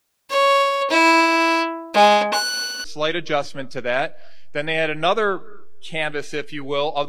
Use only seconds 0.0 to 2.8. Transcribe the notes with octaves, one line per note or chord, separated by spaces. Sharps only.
C#5
E4
G#3
F#6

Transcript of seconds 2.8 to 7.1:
slight adjustment to that. Then they had another canvass, if you will, of